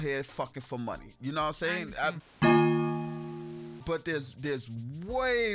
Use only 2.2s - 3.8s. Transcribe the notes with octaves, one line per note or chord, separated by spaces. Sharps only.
D#3 A#3 F4 D#5 G#5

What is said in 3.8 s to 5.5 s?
Uh, but there's there's way